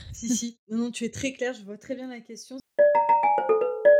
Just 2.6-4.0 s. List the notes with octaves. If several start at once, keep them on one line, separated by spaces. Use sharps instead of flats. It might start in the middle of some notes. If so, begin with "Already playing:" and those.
D5
A#5
A#5
G#5
C5
A4
B4
D5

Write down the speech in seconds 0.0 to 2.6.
Si, si. Non, non, tu es très claire. Je vois très bien la question.